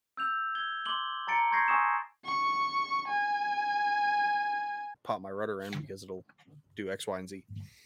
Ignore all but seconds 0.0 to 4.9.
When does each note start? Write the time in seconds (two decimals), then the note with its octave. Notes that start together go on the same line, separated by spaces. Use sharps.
0.17 E6 G6 F7
0.55 G#6 G7
0.85 C6 D6 F#7 G7
1.27 A5 A#5 A6 C#7 D7
1.51 C6 C#6 G6 G#6 A#6 C7
1.68 G#5 C6 C#6 D#6 E6 E7
2.25 C#6
3.08 G#5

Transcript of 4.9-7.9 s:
pop my rudder in because it'll do X, Y, and Z.